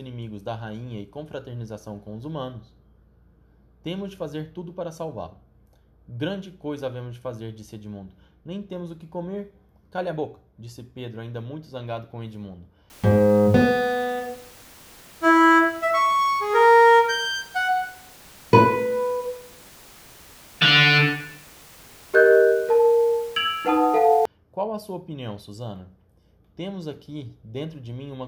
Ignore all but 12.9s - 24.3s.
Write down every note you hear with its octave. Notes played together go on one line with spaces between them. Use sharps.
G#2
B3
E4
E5
C#6
G#4
A#4
G6
F#5
B4
D3
G4 A#4 D#5 F#6 G6
A#4 A5
E6 G#6 D7 F7 F#7
D#4 B4 F#5 A5 D#6
A4 F5 F#5 A5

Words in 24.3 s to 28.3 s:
Qual a sua opinião, Susana? Temos aqui dentro de mim uma